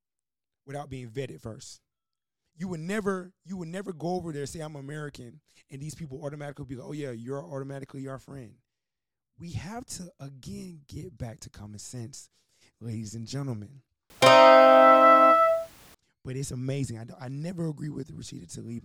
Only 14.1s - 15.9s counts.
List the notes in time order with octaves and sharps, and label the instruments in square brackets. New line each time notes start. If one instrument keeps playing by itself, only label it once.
[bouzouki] C4 D#4 [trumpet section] E5